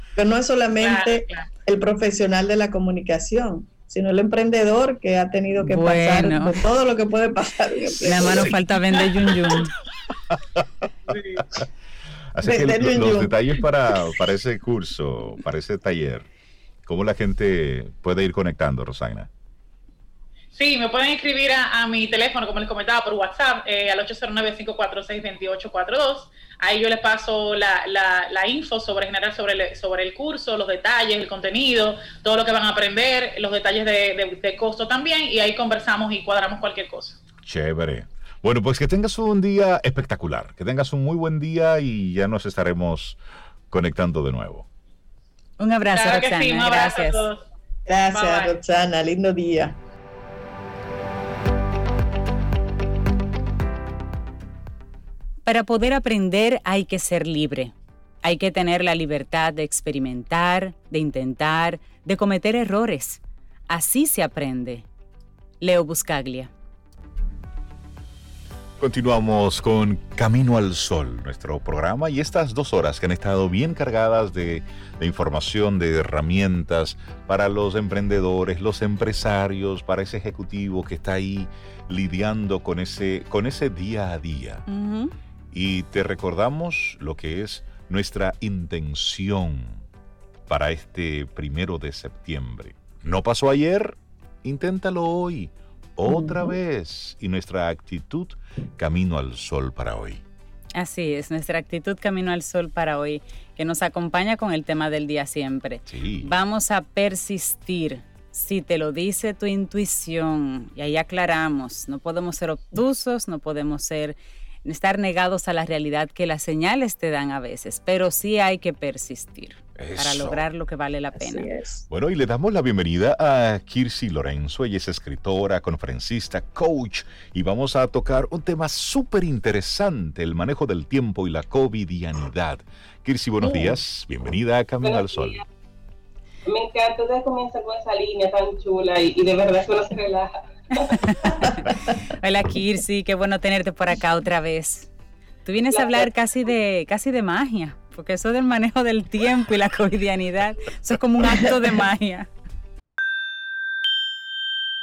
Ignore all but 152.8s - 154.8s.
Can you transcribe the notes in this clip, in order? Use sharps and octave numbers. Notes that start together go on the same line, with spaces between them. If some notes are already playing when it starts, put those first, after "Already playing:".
G6
G7